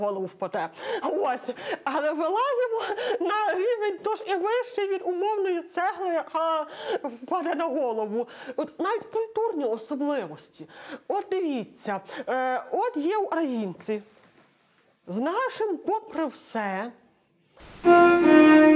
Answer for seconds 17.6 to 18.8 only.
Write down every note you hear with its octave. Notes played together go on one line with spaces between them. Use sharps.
F4
D#4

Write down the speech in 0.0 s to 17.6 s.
голову впаде. Ось. Але вилазимо на рівень тож і вищий від умовної цегли, яка впаде на голову. От навіть культурні особливості. От дивіться, е, от є українці з нашим, попри все,